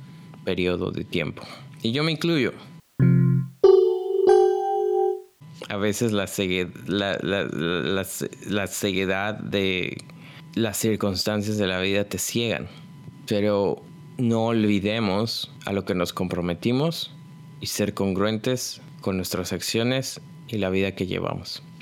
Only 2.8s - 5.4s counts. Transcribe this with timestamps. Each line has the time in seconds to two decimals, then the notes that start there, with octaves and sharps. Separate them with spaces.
3.00 C3 F3
3.64 F#4 G4 A4
4.27 F#4 G#4 G5